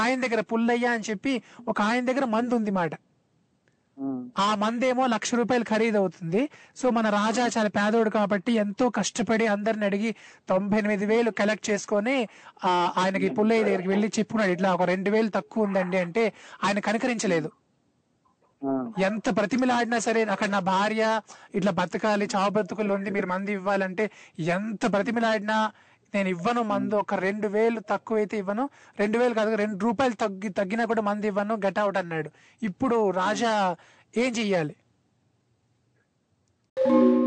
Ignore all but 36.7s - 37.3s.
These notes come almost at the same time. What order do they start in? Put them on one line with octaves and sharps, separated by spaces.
C5 C#5 B3 D#4 F#4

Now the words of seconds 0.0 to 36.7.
ఆయన దగ్గర పుల్లయ్య అని చెప్పి ఒక ఆయన దగ్గర మందు ఉంది మాట ఆ మందేమో లక్ష రూపాయలు ఖరీదు అవుతుంది సో మన రాజా చాలా పేదోడు కాబట్టి ఎంతో కష్టపడి అందరిని అడిగి తొంభై ఎనిమిది వేలు కలెక్ట్ చేసుకొని ఆ, ఆయనకి పుల్లయ్య దగ్గరికి వెళ్ళి చెప్పుకున్నాడు ఇట్లా ఒక రెండు వేలు తక్కువ ఉందండి అంటే ఆయన కనికరించలేదు. ఎంత ప్రతిమలాడినా సరే అక్కడ నా భార్య ఇట్లా బతకాలి చావు బతుకులు ఉంది మీరు మంది ఇవ్వాలంటే ఎంత ప్రతిమలాడినా నేను ఇవ్వను మందు. ఒక రెండు వేలు తక్కువ అయితే ఇవ్వను. రెండు వేలు కాదు రెండు రూపాయలు తగ్గి తగ్గినా కూడా మంది ఇవ్వను. గెట్ అవుట్ అన్నాడు. ఇప్పుడు రాజా ఏం చెయ్యాలి?